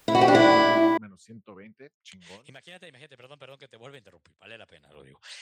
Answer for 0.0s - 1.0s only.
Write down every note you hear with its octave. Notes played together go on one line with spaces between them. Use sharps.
E4
F#4
G4
D4
E4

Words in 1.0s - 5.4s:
menos 120. Chingón. Imagínate, imagínate, perdón, perdón que te vuelva a interrumpir. Vale la pena, lo digo.